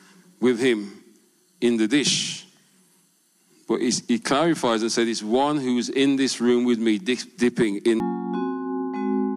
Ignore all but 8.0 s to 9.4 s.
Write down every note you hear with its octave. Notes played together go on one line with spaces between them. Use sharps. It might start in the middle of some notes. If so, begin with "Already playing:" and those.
Already playing: F#3 A#3 C#4 F4 G#5
C4 F#4
G#3 C4 F#4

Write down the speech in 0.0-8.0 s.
with him in the dish. But he clarifies and said, It's one who's in this room with me, dipping in